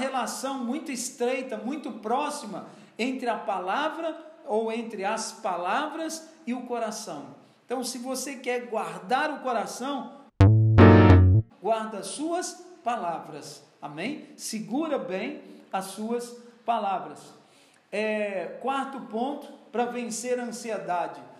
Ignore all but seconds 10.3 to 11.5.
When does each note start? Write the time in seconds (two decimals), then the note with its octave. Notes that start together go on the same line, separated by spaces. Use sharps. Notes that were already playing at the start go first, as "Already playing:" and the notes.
10.40 G2
10.47 A2
10.78 G2 A#2 F#3 A#3 D#4 A4
11.10 F#2
11.34 A2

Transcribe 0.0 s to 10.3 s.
relação muito estreita, muito próxima entre a palavra ou entre as palavras e o coração. Então, se você quer guardar o coração,